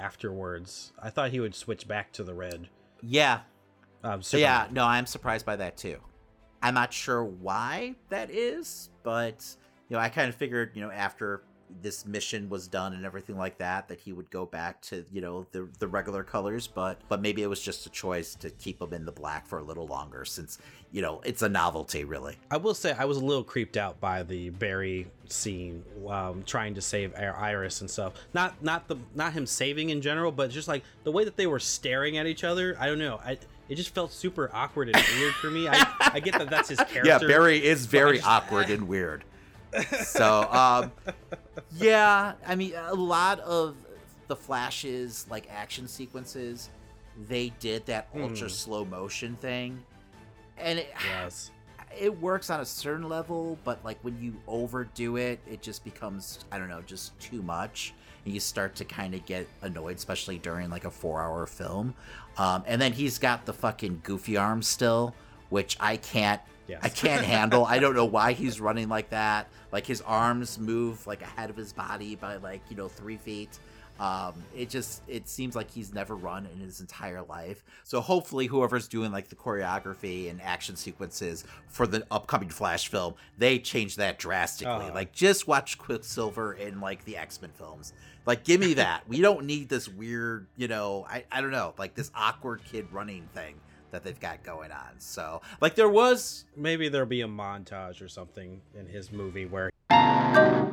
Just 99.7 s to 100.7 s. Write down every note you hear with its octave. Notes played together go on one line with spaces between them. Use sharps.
D2 B2 F5 A5 A#5
G3 D#4 F#4 D#5 D6 G6